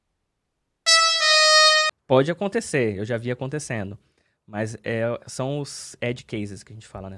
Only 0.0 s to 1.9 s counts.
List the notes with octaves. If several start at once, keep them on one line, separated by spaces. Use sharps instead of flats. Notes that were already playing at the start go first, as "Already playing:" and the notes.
E5
D#5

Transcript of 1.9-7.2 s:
Pode acontecer, eu já vi acontecendo, mas é, são os edge cases que a gente fala, né?